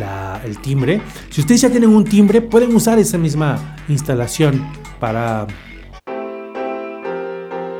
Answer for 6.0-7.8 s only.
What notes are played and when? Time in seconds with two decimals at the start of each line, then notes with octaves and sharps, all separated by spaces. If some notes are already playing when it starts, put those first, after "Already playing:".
6.07 A3 C4 E4 G4
6.55 A3 C4 E4 G4
7.02 F3 C4 G4 A#4
7.51 F3 C4 G4 A#4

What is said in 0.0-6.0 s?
el timbre. Si ustedes ya tienen un timbre, pueden usar esa misma instalación para,